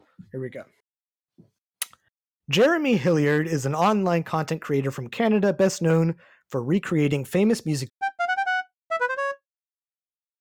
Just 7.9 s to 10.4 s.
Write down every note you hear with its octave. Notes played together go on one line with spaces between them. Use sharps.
G5
F5
F#5
G5
F#5
E5
B4
C5
C#5